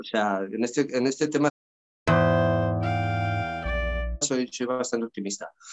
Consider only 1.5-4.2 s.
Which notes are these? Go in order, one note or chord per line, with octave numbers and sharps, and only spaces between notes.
E2 G#2 C5
F5 G5
A#1 D5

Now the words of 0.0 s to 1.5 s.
sea, en este, en este tema